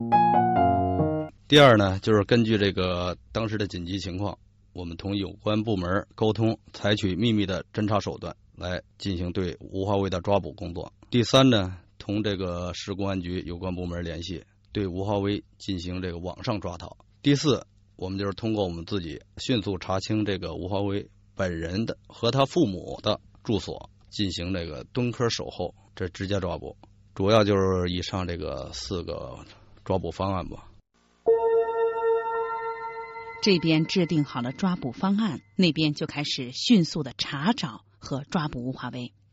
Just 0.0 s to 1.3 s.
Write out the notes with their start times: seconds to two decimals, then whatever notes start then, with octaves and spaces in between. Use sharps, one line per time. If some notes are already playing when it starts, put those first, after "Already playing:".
Already playing: A#2
0.12 F3 G#5
0.33 A#2 F#5
0.56 F#2 F5
0.76 F#2
0.99 D#3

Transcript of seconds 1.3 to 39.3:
第二呢，就是根据这个当时的紧急情况，我们同有关部门沟通，采取秘密的侦查手段来进行对吴华威的抓捕工作。第三呢，同这个市公安局有关部门联系，对吴华威进行这个网上抓逃。第四，我们就是通过我们自己迅速查清这个吴华威本人的和他父母的住所，进行这个蹲坑守候，这直接抓捕。主要就是以上这个四个抓捕方案吧。这边制定好了抓捕方案，那边就开始迅速的查找和抓捕吴华威。